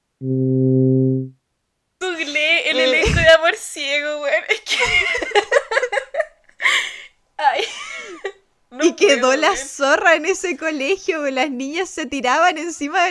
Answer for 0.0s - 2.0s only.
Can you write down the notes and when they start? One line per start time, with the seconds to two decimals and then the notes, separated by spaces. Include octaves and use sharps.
0.23 C3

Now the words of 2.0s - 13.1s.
googleé el Eh. elenco de Amor Ciego, weón. Es que... Ay. No y quedó puedo, la zorra en ese colegio, las niñas se tiraban encima de